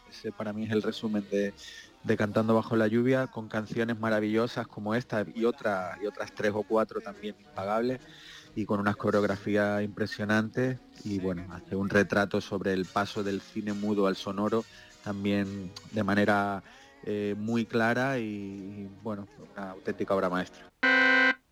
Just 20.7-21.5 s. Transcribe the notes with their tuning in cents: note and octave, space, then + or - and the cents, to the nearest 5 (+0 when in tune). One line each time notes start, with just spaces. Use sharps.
C4 +0 B4 +10 F#5 -15